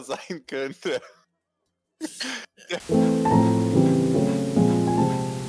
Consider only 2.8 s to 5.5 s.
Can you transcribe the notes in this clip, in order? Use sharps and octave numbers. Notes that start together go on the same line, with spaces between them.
E3 A3 C4
A5
A2 F3 A3 C4 A#5
C#3 E3 G3 C4
C#3 F#3 A3 C4
A#2 F3 G#3 C4
G#5
C3 F3 G#3 C4 A5